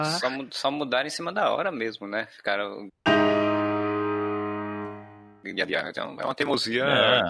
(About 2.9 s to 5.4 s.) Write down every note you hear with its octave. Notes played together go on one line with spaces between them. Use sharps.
G#2 D#4 E4 G4 G6 F7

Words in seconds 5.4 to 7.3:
É uma teimosia, é.